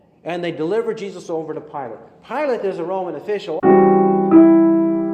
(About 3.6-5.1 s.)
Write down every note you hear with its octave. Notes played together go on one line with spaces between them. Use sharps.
C#3 E3 G3 C4 F#4
E4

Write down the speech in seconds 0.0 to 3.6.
And they delivered Jesus over to Pilate. Pilate is a Roman official.